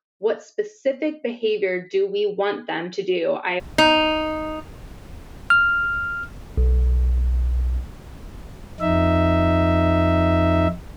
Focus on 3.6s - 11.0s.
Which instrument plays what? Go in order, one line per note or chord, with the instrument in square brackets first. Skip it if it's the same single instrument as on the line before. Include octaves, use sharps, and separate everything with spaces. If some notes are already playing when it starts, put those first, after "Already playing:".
[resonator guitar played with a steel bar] D#4
[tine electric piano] F6
B1
[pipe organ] F2 D#4 E5